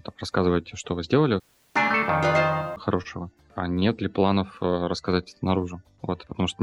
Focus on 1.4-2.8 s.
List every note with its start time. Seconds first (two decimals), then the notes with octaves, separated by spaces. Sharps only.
1.75 D3 A3 D4 G#5 A#5
1.91 A3 A4
2.08 F2 D#3
2.22 F4 B4 D5
2.35 F4 C5 D#5